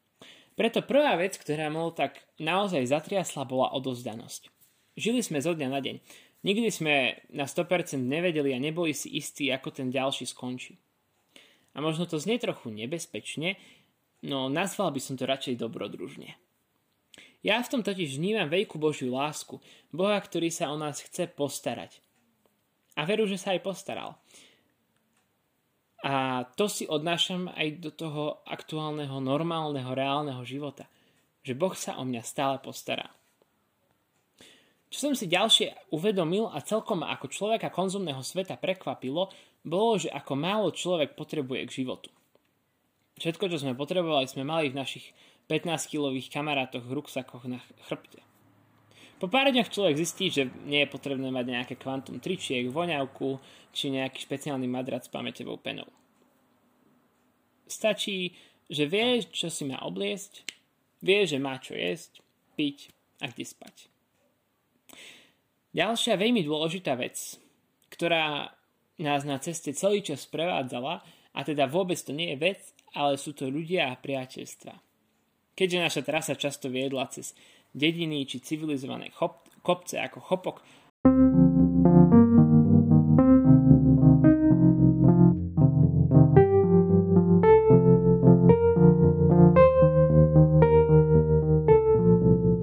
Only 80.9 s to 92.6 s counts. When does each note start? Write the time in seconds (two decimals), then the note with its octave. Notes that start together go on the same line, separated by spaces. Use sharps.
81.05 D2 C4
81.32 D3 F3
81.59 D2
81.85 D3 F3
82.12 G2 A#3
82.38 D#3
82.65 G2
82.91 D#3
83.18 D2 C4
83.45 C3 D#3
83.71 D2
83.98 C3 D#3
84.24 C2 D#4
84.51 C3 F3
84.78 C2
85.04 C3 F3
85.30 F2
85.57 C3 D#3
85.83 F2
86.11 C3 D#3
86.37 G2 G4
86.63 F3
86.89 G2
87.17 F3
87.43 C2 A4
87.70 C3 F3
87.96 C2
88.23 C3 F3
88.49 F2 A#4
88.76 D3 F3
89.03 F2
89.29 D3 F3
89.56 D#2 C5
89.82 D#3
90.09 D#2
90.36 D#3
90.62 D#2 A#4
90.89 D#3
91.16 D#2
91.42 D#3
91.68 C2 A4
91.95 A#2 F3
92.22 C2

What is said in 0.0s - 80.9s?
Preto prvá vec, ktorá mnou tak naozaj zatriasla, bola odozdanosť. Žili sme zo dňa na deň. Nikdy sme na 100% nevedeli a neboli si istí, ako ten ďalší skončí. A možno to znie trochu nebezpečne, no nazval by som to radšej dobrodružne. Ja v tom totiž vnímam veľkú Božiu lásku, Boha, ktorý sa o nás chce postarať. A veru, že sa aj postaral. A to si odnášam aj do toho aktuálneho, normálneho, reálneho života. Že Boh sa o mňa stále postará. Čo som si ďalšie uvedomil a celkom ako človeka konzumného sveta prekvapilo, bolo, že ako málo človek potrebuje k životu. Všetko, čo sme potrebovali, sme mali v našich 15-kilových kamarátoch v ruksakoch na chrbte. Po pár dňoch človek zistí, že nie je potrebné mať nejaké kvantum tričiek, voňavku či nejaký špeciálny madrac s pamäťovou penou. Stačí, že vie, čo si má obliesť, vie, že má čo jesť, piť a kde spať. Ďalšia veľmi dôležitá vec, ktorá nás na ceste celý čas prevádzala, a teda vôbec to nie je vec, ale sú to ľudia a priateľstva. Keďže naša trasa často viedla cez dediny či civilizované chop, kopce ako chopok,